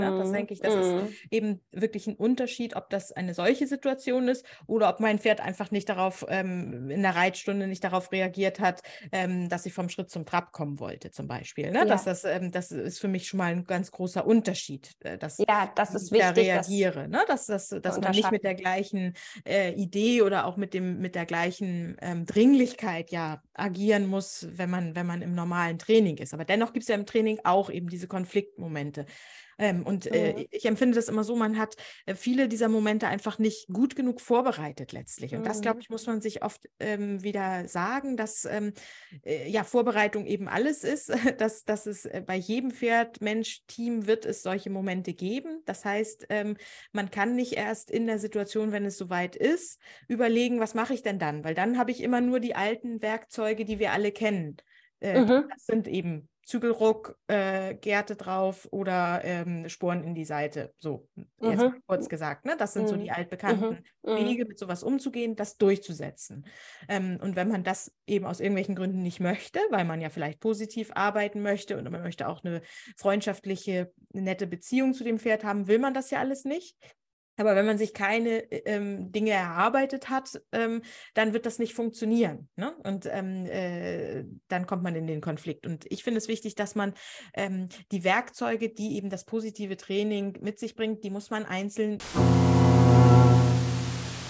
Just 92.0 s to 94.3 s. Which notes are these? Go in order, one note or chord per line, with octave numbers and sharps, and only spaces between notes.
F2 B2